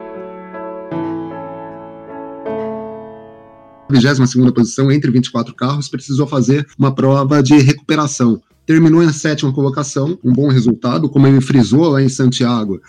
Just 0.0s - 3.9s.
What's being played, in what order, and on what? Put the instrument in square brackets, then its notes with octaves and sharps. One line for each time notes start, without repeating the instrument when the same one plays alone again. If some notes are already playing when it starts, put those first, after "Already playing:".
Already playing: [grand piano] F#3 A3 E4 C#5
F#3
A3 E4 C#5
[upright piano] E3 [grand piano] A3
[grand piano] C#4 E4 A4 C#5
A3
C#4 E4 A4 C#5
[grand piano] C#3 [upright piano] A3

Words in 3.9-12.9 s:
22 segunda posição entre 24 carros, precisou fazer uma prova de recuperação terminou em sétima colocação, um bom resultado, como ele frisou lá em Santiago.